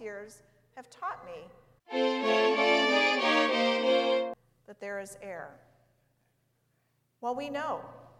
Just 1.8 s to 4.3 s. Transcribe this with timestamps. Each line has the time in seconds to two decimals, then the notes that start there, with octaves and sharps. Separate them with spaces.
1.91 C4 F4 A4 C5
2.22 A3 C4 F4 A4 C#5
2.55 A3 C#4 F4 A4 D5
2.86 C4 D#4 G#4
3.18 A#3 D#4 G4 C#5
3.50 A#3 D#4 G4 C5
3.81 A#3 C#4 F4 C5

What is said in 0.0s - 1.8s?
years have taught me